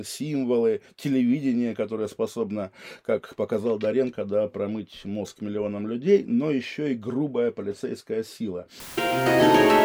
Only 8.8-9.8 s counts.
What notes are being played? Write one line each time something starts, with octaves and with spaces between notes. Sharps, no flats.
A#4 C5 F5 G5
C3
E4 F#4 D#5
D#4 A4 D#5 G#5
A3 G#4 A#4 C#5
D#4 E5 G#5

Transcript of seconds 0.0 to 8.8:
символы, телевидение, которое способно, как показал Доренко, да, промыть мозг миллионам людей, но еще и грубая полицейская сила.